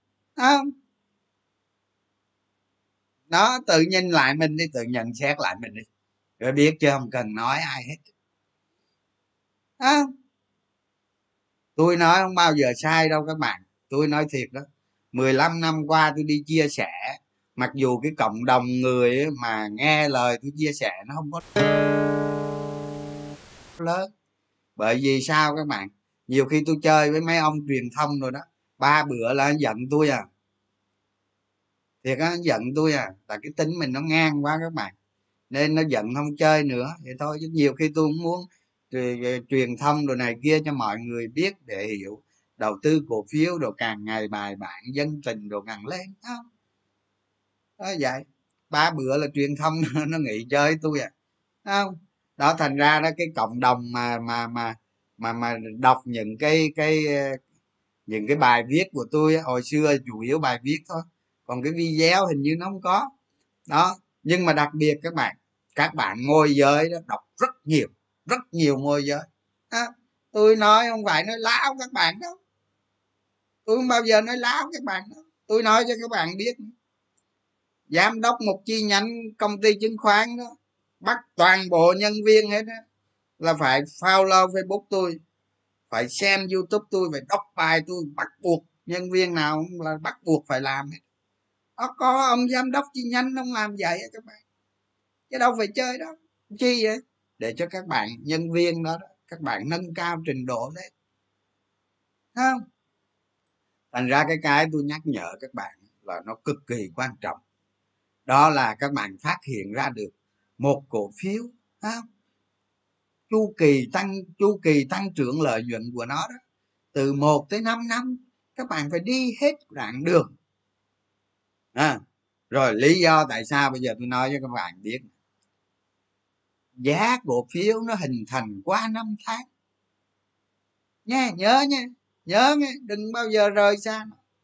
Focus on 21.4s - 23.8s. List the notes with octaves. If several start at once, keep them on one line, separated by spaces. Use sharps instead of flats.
D3 G#3